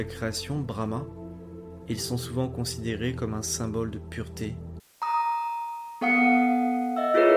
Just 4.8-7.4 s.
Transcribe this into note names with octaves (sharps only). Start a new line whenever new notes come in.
A#5 D#6
B3 A4 F5 F#5 D#6 C#7
D#5 E5 E6
E4 F4 G#4 A#4 B4 C#5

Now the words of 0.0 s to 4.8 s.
création, Brahma. Ils sont souvent considérés comme un symbole de pureté